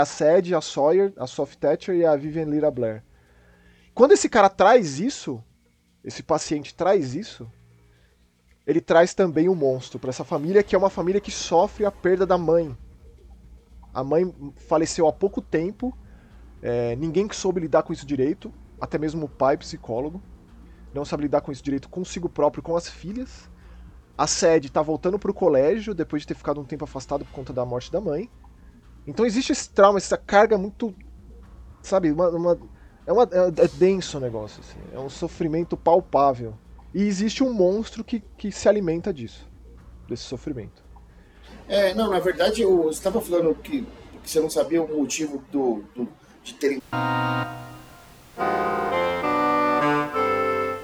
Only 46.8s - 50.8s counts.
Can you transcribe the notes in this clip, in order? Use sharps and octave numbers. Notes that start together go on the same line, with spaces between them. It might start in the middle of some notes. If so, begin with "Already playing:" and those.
B2 C4 D#4 F5 A#5 F6
G2 D#3 F3 G#3 A#3 F#4
F2 C4
B2 F#3 B3 D4
D3
G2 C4 A4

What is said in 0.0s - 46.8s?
é a Sadie, a Sawyer, a Sophie Thatcher e a Vivian Lyra Blair. Quando esse cara traz isso, esse paciente traz isso, ele traz também um monstro para essa família, que é uma família que sofre a perda da mãe. A mãe faleceu há pouco tempo, é, ninguém que soube lidar com isso direito, até mesmo o pai psicólogo não sabe lidar com isso direito consigo próprio, com as filhas. A Sede tá voltando pro colégio depois de ter ficado um tempo afastado por conta da morte da mãe. Então existe esse trauma, essa carga muito. Sabe, uma. uma é, uma, é, é denso o negócio, assim. É um sofrimento palpável. E existe um monstro que, que se alimenta disso. Desse sofrimento. É, não, na verdade, você estava falando que, que, você não sabia o motivo do, do de terem